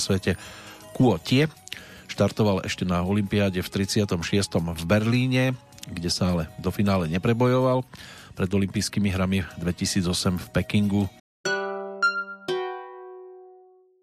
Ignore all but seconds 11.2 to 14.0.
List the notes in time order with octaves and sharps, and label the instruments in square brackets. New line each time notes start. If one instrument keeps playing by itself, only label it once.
[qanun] G3 E5 [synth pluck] F#6
[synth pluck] F6
[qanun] F#4 B4 G5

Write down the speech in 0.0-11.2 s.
svete Kuo Tie. Štartoval ešte na olympiáde v 36. v Berlíne, kde sa ale do finále neprebojoval. Pred olympijskými hrami 2008 v Pekingu